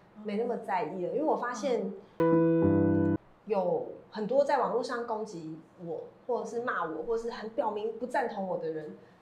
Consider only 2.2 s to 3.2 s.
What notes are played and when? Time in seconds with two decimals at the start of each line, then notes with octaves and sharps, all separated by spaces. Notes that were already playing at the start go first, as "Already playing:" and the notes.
Already playing: E3 B4
2.32 E3
2.62 G2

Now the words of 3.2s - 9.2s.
有很多在网络上攻击我，或者是骂我，或者是很表明不赞同我的人，